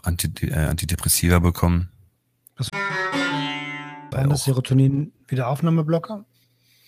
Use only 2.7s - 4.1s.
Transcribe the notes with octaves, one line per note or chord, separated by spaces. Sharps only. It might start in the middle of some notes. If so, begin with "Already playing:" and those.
G3
F#3
F3 B3 C#4
D3